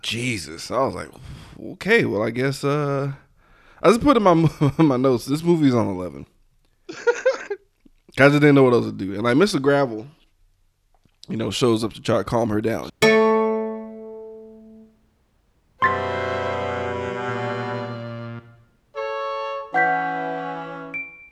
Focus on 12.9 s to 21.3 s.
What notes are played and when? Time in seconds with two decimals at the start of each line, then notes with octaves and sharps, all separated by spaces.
13.02 A3 A4 C#5 C#6
15.82 F#2 B2 G3 C5 E5 C6 A6 B6
17.28 A#2 D5
18.96 A4 C#5
19.74 E3 C#4 F#5 G6 B6
20.94 D7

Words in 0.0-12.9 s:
Jesus. I was like, okay, well, I guess uh I just put in my my notes. This movie's on eleven. I just didn't know what else to do. And like Mr. Gravel, you know, shows up to try to calm her down.